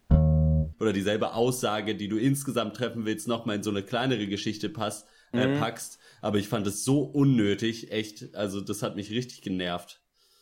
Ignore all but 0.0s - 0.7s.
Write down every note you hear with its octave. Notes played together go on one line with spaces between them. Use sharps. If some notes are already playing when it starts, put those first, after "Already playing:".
D#2